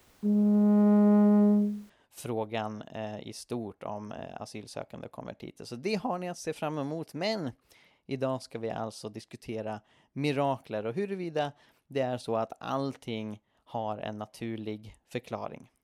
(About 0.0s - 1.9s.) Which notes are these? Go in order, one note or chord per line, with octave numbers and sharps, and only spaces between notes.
G#3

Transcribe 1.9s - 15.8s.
frågan eh, i stort om eh, asylsökande konvertiter. Så det har ni att se fram emot. Men idag ska vi alltså diskutera mirakler och huruvida det är så att allting har en naturlig förklaring.